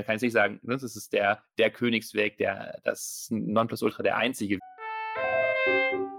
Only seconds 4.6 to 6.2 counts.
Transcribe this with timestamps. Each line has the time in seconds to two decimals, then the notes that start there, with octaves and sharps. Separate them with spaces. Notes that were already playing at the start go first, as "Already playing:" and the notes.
Already playing: F#5
4.79 A4
5.16 C5 E5
5.24 F#5
5.32 E5
5.42 D#5
5.55 C5
5.66 G4
5.92 G4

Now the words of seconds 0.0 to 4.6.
kann jetzt nicht sagen, das ist der, der Königsweg, der, das Nonplusultra, der einzige